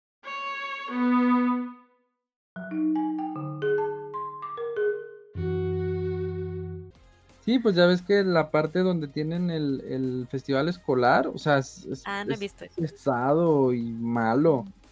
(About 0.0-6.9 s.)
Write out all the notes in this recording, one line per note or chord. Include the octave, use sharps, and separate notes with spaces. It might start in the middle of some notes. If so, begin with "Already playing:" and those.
C#5
B3
F#3
D#4
G#5
G5
D3
G#4
A5
C6
D6
A#4
G#4
F#2 E3 F#4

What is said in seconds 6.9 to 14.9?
Sí, pues ya ves que la parte donde tienen el, el festival escolar, o sea, es, es- Ah, no he es visto eso. pesado y malo,